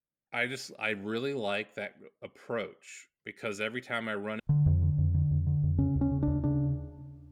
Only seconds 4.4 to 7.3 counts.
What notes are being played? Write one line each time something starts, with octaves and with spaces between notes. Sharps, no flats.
D3
F2
D3
F2
D3
F2
D3
F2
C#3 C#4
D#2
C#4
C#3
D#2 D4
C#3 D4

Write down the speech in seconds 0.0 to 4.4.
I just I really like that approach because every time I run